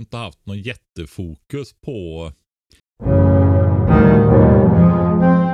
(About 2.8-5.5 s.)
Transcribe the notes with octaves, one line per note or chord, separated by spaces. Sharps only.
A1 F#2 C#3
D2 A2 D#3 G3
D#2 G#2 B2 F3 G3
F2 F3 G#3
C4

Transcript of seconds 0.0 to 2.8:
inte haft någon jättefokus på